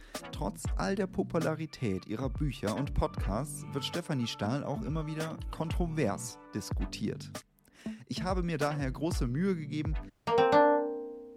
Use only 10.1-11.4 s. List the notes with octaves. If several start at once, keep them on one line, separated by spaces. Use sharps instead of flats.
A#3
C4
D4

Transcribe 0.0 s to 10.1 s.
trotz all der Popularität ihrer Bücher und Podcasts wird Stefanie Stahl auch immer wieder kontrovers diskutiert. Ich habe mir daher große Mühe gegeben,